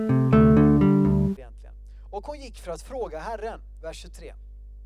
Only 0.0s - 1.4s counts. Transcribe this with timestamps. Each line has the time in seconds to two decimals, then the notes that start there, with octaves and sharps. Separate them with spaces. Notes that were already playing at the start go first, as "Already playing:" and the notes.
Already playing: A3
0.09 C3
0.32 D2 A3
0.57 D3
0.81 G3
1.05 D2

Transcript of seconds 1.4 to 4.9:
egentligen? Och hon gick för att fråga Herren, vers 23.